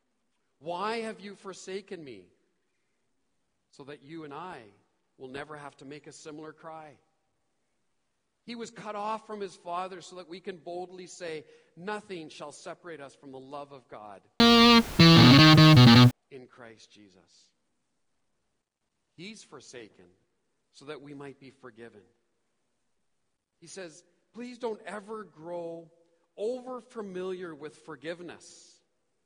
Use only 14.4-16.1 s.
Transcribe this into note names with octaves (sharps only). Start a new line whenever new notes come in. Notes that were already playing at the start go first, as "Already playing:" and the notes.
Already playing: A#3
E3
A#2
B2
C#3
D#3
D#3
B2
A#2
B2